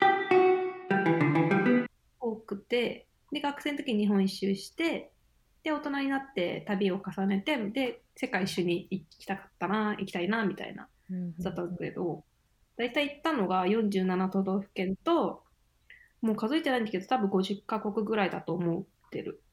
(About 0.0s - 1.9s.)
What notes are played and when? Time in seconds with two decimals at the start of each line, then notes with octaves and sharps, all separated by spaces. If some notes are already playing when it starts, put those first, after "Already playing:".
0.02 G4
0.31 F#4
0.91 G3
1.06 E3
1.21 D3
1.35 E3
1.51 G3
1.66 B3